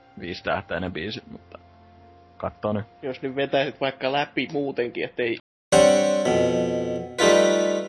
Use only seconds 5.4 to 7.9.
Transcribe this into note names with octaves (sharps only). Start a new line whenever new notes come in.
G3 C4 D4 C5 C#5 F#5
F2 B2
G3 A3 D#4 F4 B4